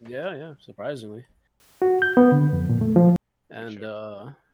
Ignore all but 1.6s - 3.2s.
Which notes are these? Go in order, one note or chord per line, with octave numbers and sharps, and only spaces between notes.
F#4
G6
B3
D3
F2
A#2
A3
F3